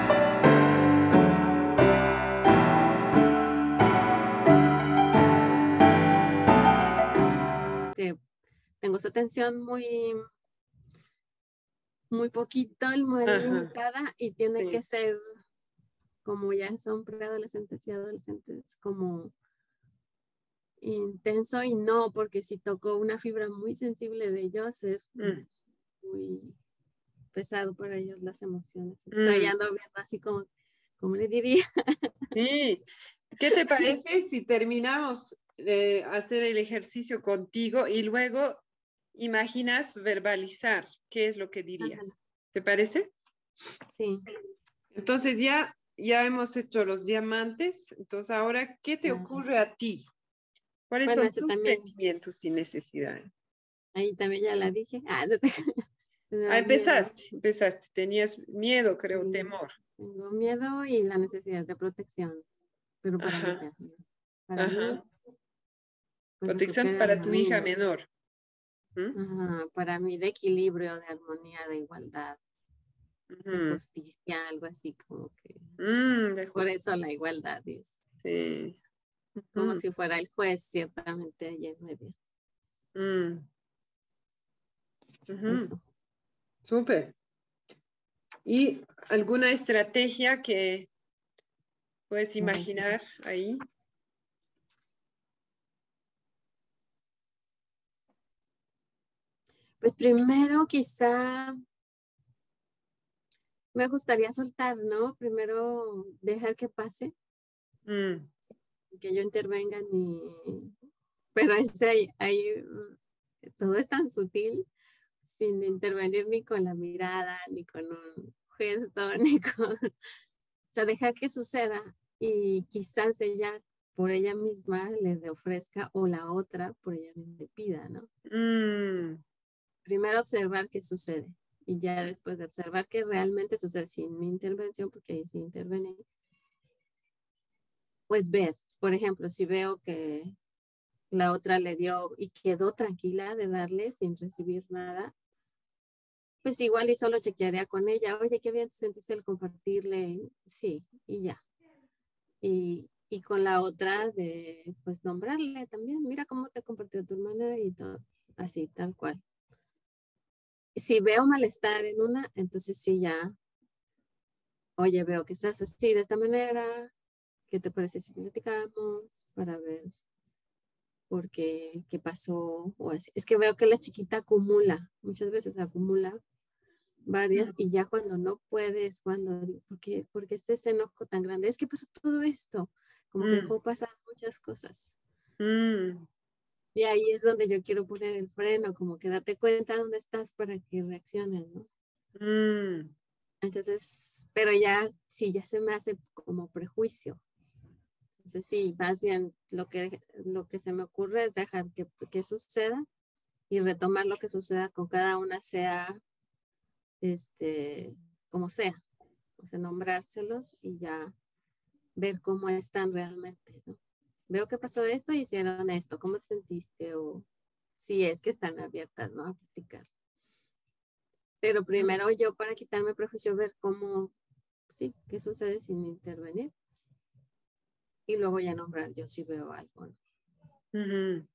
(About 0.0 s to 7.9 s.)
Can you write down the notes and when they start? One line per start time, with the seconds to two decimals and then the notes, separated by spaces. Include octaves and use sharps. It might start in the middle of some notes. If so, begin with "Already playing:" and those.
Already playing: B1 A2 G3
0.10 D5
0.43 G1 G2 D3 A3 C5
1.11 E2 D3 F#3 A3
1.78 C2 C3 G3 D5
2.44 B1 A2 E3 G3 G5
3.12 D2 D3 A3
3.79 B1 A2 G3 F#5
4.46 D2 D3 G3 E5
4.80 F#5
4.97 G5
5.13 A1 G2 D3 A3 A5
5.80 G1 G2 E3 A3 G5
6.47 C2 B2 F#3 A3 A5
6.65 G5
6.81 F#5
6.98 E5
7.15 D2 C3 G3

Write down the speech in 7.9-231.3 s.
que tengo su atención muy, muy poquito, muy limitada y tiene que ser como ya son preadolescentes y adolescentes, como intenso y no, porque si tocó una fibra muy sensible de ellos es mm. muy pesado para ellos las emociones. Mm. viendo así como, como le diría. Sí. ¿Qué te parece si terminamos de hacer el ejercicio contigo y luego imaginas verbalizar, ¿qué es lo que dirías? ¿Te parece? Sí. Entonces ya, ya hemos hecho los diamantes, entonces ahora, ¿qué te ocurre a ti? ¿Cuáles son tus sentimientos y necesidades? Ahí también ya la dije. Ah, ah empezaste, empezaste. Tenías miedo, creo, temor. Tengo miedo y la necesidad de protección, pero para Ajá. Para Ajá. Pues, protección para tu hija menor para mí de equilibrio, de armonía, de igualdad. de justicia, algo así como que. Mm, por eso la igualdad es. Sí. Como si fuera el juez, ciertamente, allí en medio. Mm. Súper. ¿Y alguna estrategia que puedes imaginar ahí? Pues primero quizá me gustaría soltar, ¿no? Primero dejar que pase, mm. Que yo intervenga ni... Pero es ahí, ahí, todo es tan sutil, sin intervenir ni con la mirada, ni con un gesto, ni con... O sea, dejar que suceda y quizás ella por ella misma le ofrezca o la otra por ella misma le pida, ¿no? Mm primero observar qué sucede y ya después de observar qué realmente sucede sin mi intervención, porque ahí sí intervene, pues ver, por ejemplo, si veo que la otra le dio y quedó tranquila de darle sin recibir nada, pues igual y solo chequearía con ella, oye, qué bien te sentiste al compartirle, sí, y ya. Y, y con la otra de, pues, nombrarle también, mira cómo te compartió tu hermana y todo, así, tal cual si veo malestar en una, entonces sí ya, oye, veo que estás así de esta manera, ¿qué te parece si platicamos para ver por qué, qué pasó? O así. Es que veo que la chiquita acumula, muchas veces acumula varias y ya cuando no puedes, cuando, porque, porque este enojo tan grande, es que pasó todo esto, como que mm. dejó pasar muchas cosas. Mm. Y ahí es donde yo quiero poner el freno, como que date cuenta dónde estás para que reacciones, ¿no? Mm. Entonces, pero ya, sí, ya se me hace como prejuicio. Entonces, sí, más bien lo que, lo que se me ocurre es dejar que, que suceda y retomar lo que suceda con cada una, sea, este, como sea. O sea, nombrárselos y ya ver cómo están realmente, ¿no? veo que pasó esto y hicieron esto, ¿cómo te sentiste? O si es que están abiertas, ¿no? A practicar. Pero primero yo para quitarme el prejuicio, ver cómo, sí, qué sucede sin intervenir. Y luego ya nombrar yo si veo algo.